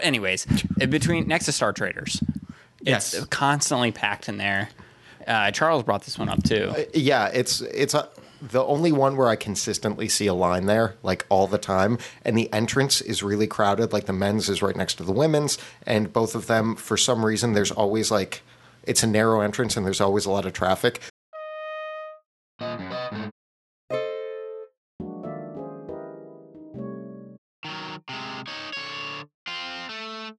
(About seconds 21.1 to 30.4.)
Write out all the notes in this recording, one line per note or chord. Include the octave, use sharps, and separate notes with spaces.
D#5
A#2 D#5
F#2
B4 D#5
G#2 A3
A4 C5 D#5
F3 F#3 G#3 A#3 D4 F#4
D#3 A#3 F4 A4 D5 E5
C#4 G#4 C5
E4 G4 A#4 B4 D#5
D#4
C3 G3 A3 C#5
D#3 F#3
C3 G#3
D#4 C#5
D3 C#5
C4 F4
A3